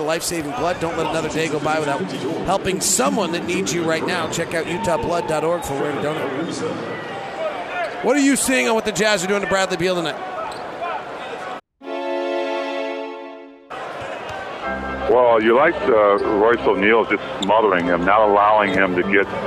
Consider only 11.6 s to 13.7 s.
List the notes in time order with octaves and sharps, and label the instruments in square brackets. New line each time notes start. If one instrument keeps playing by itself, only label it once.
[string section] C#4 F4 A4 E5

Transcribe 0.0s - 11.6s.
life saving blood. Don't let another day go by without helping someone that needs you right now. Check out utahblood.org for where to donate. What are you seeing on what the Jazz are doing to Bradley Beal tonight?